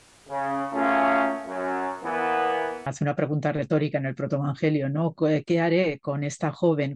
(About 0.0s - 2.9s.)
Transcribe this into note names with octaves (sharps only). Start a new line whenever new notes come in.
C#3
A3 A#3 C#4 F4 F#4 G#4
F#2
E2 E3 A#3 B3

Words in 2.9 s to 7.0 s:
Hace una pregunta retórica en el protoevangelio, ¿no? ¿Qué haré con esta joven?